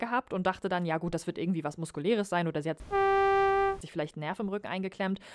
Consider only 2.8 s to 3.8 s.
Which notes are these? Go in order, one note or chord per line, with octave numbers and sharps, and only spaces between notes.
G4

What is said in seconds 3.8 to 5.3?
sich vielleicht einen Nerv im Rücken eingeklemmt.